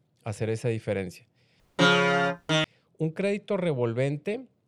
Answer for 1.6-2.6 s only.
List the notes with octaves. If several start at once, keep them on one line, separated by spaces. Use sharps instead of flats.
C#3 F3
D#3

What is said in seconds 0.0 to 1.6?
hacer esa diferencia.